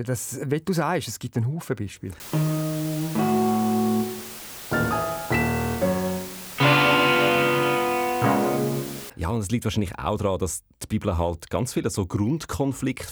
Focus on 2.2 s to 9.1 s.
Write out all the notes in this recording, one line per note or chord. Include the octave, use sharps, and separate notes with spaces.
D#3
A2 F#4
D#1 A1 F6 A6
E5 G#5 D#6
D#1 B6 E7
F#2 C#5
C#3 B3 D4 F4
A#2 C#3 G#3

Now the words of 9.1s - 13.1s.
Ja, und es liegt wahrscheinlich auch daran, dass die Bibel halt ganz viele so Grundkonflikte